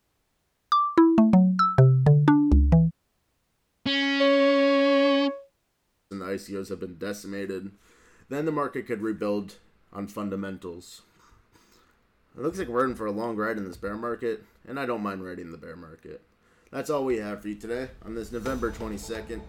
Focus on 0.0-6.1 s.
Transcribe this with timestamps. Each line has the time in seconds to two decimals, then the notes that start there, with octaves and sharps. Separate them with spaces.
0.72 D6
0.98 E4
1.18 A3
1.33 F#3
1.59 E6
1.78 C3
2.06 D3
2.28 D4
2.52 C#2
2.72 E3
3.86 C#4
4.21 C#5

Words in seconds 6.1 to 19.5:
and the ICOs have been decimated, then the market could rebuild on fundamentals. It looks like we're in for a long ride in this bear market, and I don't mind riding the bear market. That's all we have for you today on this November 22nd,